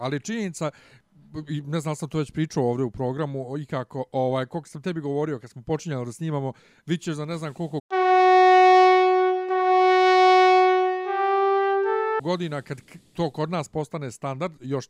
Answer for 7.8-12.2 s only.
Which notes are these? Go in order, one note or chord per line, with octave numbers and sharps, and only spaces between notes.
F#4
F#4
G4
A4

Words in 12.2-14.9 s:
godina kad to kod nas postane standard, još